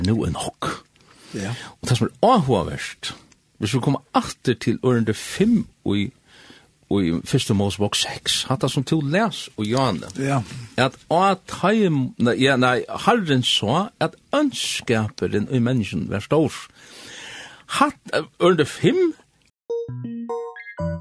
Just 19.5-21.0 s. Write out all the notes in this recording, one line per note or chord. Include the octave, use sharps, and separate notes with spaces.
A#4
B2
A#3
A#4 F#5 A#5 C6
G#6 A#6 C7
F2 E3 D5 B5 F#6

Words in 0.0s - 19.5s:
nå er nok. Ja. Og det som er avhåverst, hvis vi kommer alltid til ørende 5 og i og i første Mosebok 6, hatt som to les og Janne, ja. at at heim, nei, ja, nei, Herren så, at ønskaperen i mennesken var stor. Hatt, ørende fem,